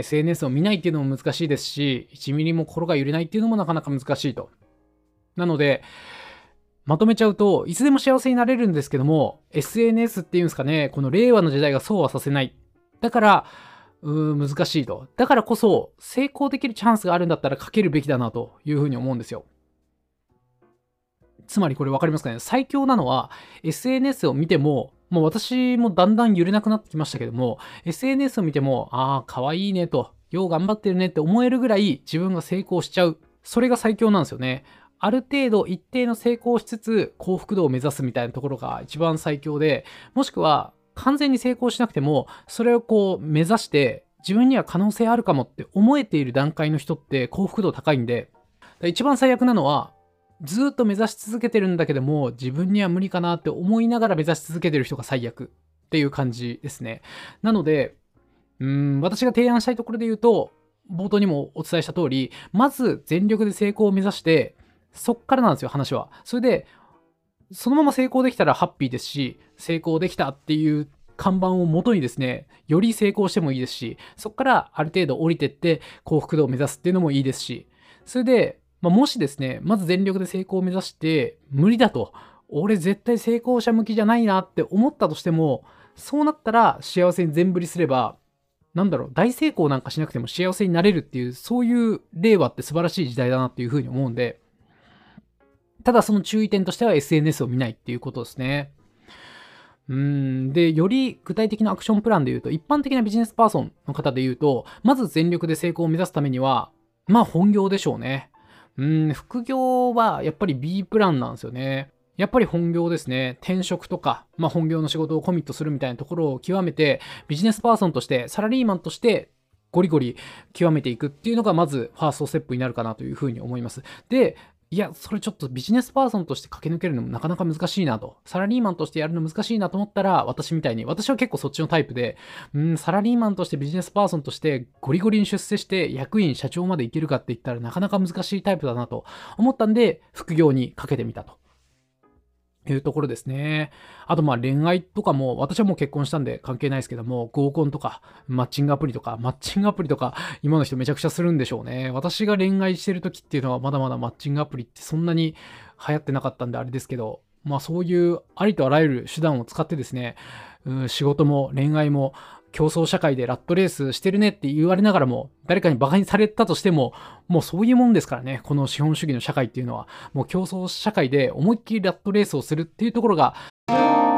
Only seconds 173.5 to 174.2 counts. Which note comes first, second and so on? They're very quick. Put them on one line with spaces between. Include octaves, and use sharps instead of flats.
A#3 C4 D4 D#4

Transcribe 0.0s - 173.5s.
SNS を見ないっていうのも難しいですし、1ミリも心が揺れないっていうのもなかなか難しいと。なので、まとめちゃうと、いつでも幸せになれるんですけども、SNS っていうんですかね、この令和の時代がそうはさせない。だから、うー難しいと。だからこそ、成功できるチャンスがあるんだったらかけるべきだなというふうに思うんですよ。つまりこれ分かりますかね？最強なのは、SNS を見ても、もう私もだんだん揺れなくなってきましたけども、SNS を見ても、ああ、かわいいねと、よう頑張ってるねって思えるぐらい自分が成功しちゃう。それが最強なんですよね。ある程度一定の成功しつつ幸福度を目指すみたいなところが一番最強で、もしくは完全に成功しなくても、それをこう目指して自分には可能性あるかもって思えている段階の人って幸福度高いんで、一番最悪なのは、ずっと目指し続けてるんだけども、自分には無理かなって思いながら目指し続けてる人が最悪っていう感じですね。なので、うん、私が提案したいところで言うと、冒頭にもお伝えした通り、まず全力で成功を目指して、そっからなんですよ、話は。それで、そのまま成功できたらハッピーですし、成功できたっていう看板を元にですね、より成功してもいいですし、そこからある程度降りてって幸福度を目指すっていうのもいいですし、それで、まあ、もしですね、まず全力で成功を目指して、無理だと、俺絶対成功者向きじゃないなって思ったとしても、そうなったら幸せに全振りすれば、なんだろう、大成功なんかしなくても幸せになれるっていう、そういう令和って素晴らしい時代だなっていうふうに思うんで、ただその注意点としては SNS を見ないっていうことですね。うん。で、より具体的なアクションプランで言うと、一般的なビジネスパーソンの方で言うと、まず全力で成功を目指すためには、まあ本業でしょうね。うん、副業はやっぱり B プランなんですよね。やっぱり本業ですね。転職とか、まあ本業の仕事をコミットするみたいなところを極めて、ビジネスパーソンとして、サラリーマンとしてゴリゴリ極めていくっていうのがまずファーストステップになるかなというふうに思います。で、いや、それちょっとビジネスパーソンとして駆け抜けるのもなかなか難しいなと。サラリーマンとしてやるの難しいなと思ったら、私みたいに、私は結構そっちのタイプで、うん、サラリーマンとしてビジネスパーソンとしてゴリゴリに出世して役員、社長までいけるかって言ったらなかなか難しいタイプだなと思ったんで、副業にかけてみたと。いうところですね。あとまあ恋愛とかも、私はもう結婚したんで関係ないですけども、合コンとか、マッチングアプリとか、マッチングアプリとか、今の人めちゃくちゃするんでしょうね。私が恋愛してる時っていうのはまだまだマッチングアプリってそんなに流行ってなかったんであれですけど、まあそういうありとあらゆる手段を使ってですね、うん、仕事も恋愛も競争社会でラットレースしてるねって言われながらも、誰かに馬鹿にされたとしても、もうそういうもんですからね、この資本主義の社会っていうのは、もう競争社会で思いっきりラットレースをするっていうところが、